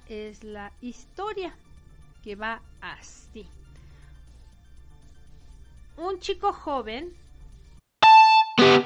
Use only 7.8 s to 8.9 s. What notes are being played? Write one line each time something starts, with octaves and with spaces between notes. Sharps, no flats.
A5
B3 G4